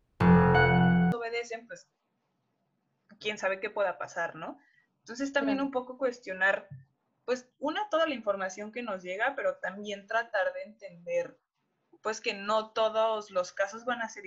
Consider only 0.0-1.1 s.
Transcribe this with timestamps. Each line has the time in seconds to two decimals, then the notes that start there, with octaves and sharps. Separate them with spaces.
0.20 F1
0.54 F#5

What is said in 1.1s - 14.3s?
obedecen, pues quién sabe qué pueda pasar, ¿no? Entonces también un poco cuestionar pues, una, toda la información que nos llega, pero también tratar de entender, pues, que no todos los casos van a ser